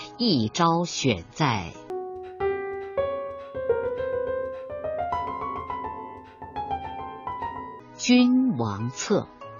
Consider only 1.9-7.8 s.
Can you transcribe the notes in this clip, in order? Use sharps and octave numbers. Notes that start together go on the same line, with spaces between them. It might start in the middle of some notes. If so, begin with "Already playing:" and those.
Already playing: F#4
G4
C#5
C5
A#4
B4
C5
B4
C5
D5
D#5
F5
B5
C6
C#6
C6
B5
A5
A5
G#5
G5
A5
C6
B5
A#5
B5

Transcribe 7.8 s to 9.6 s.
君王侧。